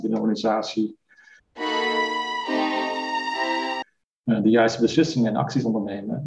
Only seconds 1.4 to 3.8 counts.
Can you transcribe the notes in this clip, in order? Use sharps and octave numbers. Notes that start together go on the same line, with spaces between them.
A#3 D#4 F#4 A4 B5
A3 C4 D#4 G4 A#5
C4 E4 G4